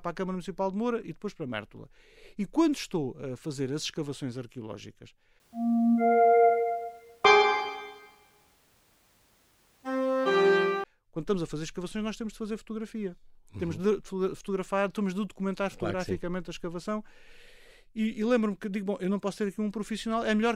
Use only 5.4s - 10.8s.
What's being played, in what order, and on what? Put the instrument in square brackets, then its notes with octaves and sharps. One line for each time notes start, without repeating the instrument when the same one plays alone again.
[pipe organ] A#3
A#4 F5
[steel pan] G#4 G5 C6 D6 D#6
[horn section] C4
F3 G3 G4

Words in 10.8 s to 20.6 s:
quando estamos a fazer escavações, nós temos de fazer fotografia. Uhum. Temos de fotografar, temos de documentar fotograficamente claro a escavação. E, e lembro-me que digo, bom, eu não posso ter aqui um profissional, é melhor